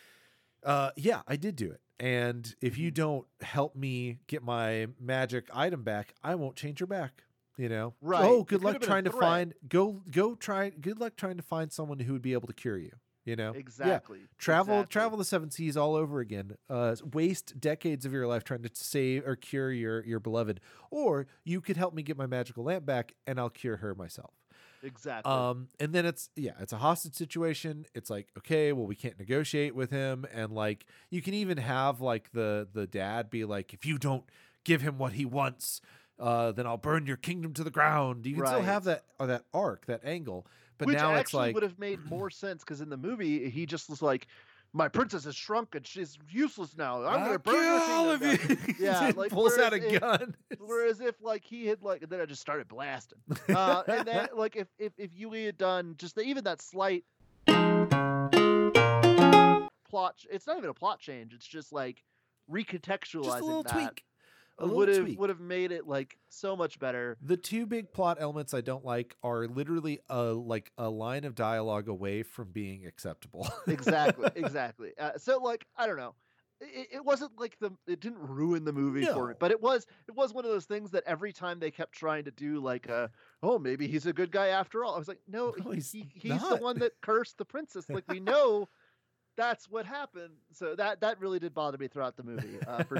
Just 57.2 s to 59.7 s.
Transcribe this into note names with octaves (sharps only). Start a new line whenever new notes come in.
F3 G#3 D#4
C#3
G#3 F4
A#2 A#4
F4
F3 C#4
G#4